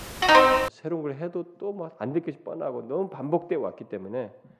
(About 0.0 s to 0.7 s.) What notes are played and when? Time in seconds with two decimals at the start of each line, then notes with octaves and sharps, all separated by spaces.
0.22 F#4
0.29 D#4
0.35 C4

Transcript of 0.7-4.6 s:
새로운 걸 해도 또 뭐안될 것이 뻔하고 너무 반복돼 왔기 때문에